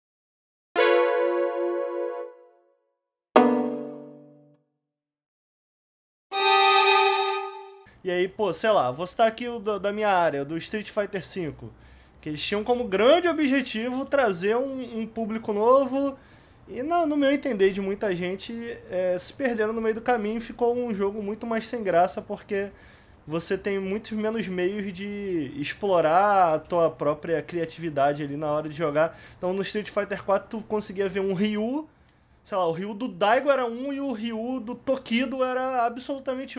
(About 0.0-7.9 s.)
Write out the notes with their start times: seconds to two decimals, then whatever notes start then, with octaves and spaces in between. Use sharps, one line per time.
0.76 F4 A4 B4 C#5
3.36 D3 A#3 B3
6.37 G4 G#4 G5 A5 D#6